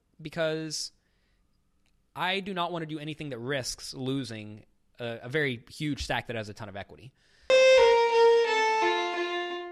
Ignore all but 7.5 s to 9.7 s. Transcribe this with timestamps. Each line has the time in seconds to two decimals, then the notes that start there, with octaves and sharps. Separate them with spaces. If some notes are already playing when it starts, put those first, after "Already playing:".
Already playing: C5
7.78 A#4
8.12 A#4
8.46 A4
8.82 F4
9.16 F4